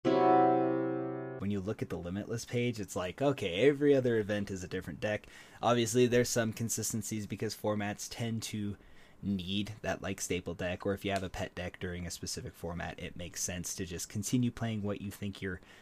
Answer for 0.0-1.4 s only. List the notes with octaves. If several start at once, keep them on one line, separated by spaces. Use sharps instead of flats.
C3 F#3 E4